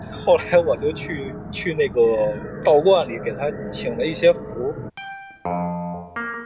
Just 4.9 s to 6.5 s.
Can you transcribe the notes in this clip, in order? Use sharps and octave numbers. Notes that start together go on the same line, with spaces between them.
G5
F2
A#3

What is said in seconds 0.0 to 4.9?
后来我就去去那个道观里给他请了一些符，